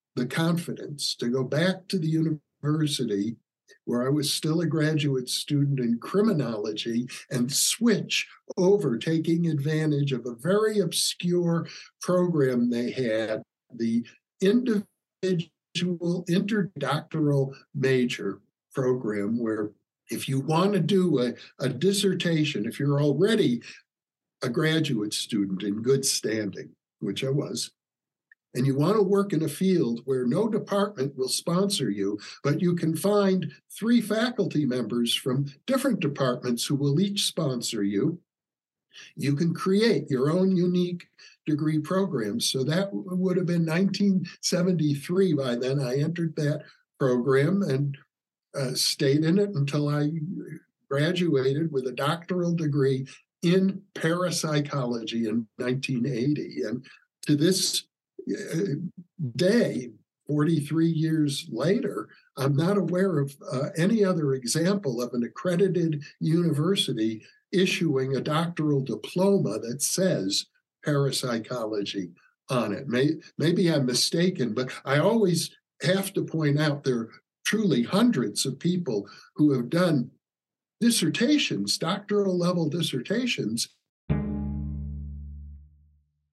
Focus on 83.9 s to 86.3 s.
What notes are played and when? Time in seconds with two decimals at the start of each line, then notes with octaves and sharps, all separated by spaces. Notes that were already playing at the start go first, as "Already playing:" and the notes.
84.10 D2 D3 G#3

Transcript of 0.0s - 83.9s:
the confidence to go back to the university where I was still a graduate student in criminology and switch over, taking advantage of a very obscure program they had, the individual interdoctoral major program, where if you want to do a, a dissertation, if you're already a graduate student in good standing, which I was, and you want to work in a field where no department will sponsor you, but you can find three faculty members from different departments who will each sponsor you, you can create your own unique degree program. So that would have been 1973 by then. I entered that program and uh, stayed in it until I graduated with a doctoral degree in parapsychology in 1980. And to this uh, day, 43 years later, I'm not aware of uh, any other example of an accredited university issuing a doctoral diploma that says parapsychology on it. May, maybe I'm mistaken, but I always have to point out there truly hundreds of people who have done dissertations, doctoral level dissertations